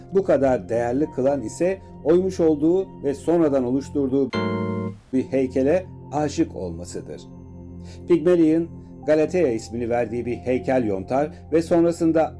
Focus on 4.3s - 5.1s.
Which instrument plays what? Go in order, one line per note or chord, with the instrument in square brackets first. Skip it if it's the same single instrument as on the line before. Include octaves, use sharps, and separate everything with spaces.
[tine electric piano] G#2 F#3 A3 A#4 C6 C7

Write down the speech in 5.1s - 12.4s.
bir heykele aşık olmasıdır. Pygmalion, Galatea ismini verdiği bir heykel yontar ve sonrasında